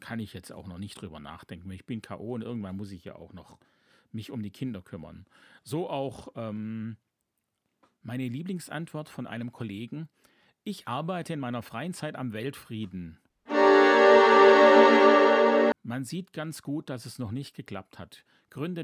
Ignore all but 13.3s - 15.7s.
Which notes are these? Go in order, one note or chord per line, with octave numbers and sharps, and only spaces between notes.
A#3 D4 G4 A4 C#5 A#5